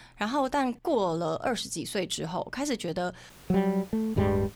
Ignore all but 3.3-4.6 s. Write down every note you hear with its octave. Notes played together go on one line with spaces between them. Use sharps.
F#3 G3
A3
D1 G2 G3 G#3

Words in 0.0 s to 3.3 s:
然后但过了二十几岁之后，开始觉得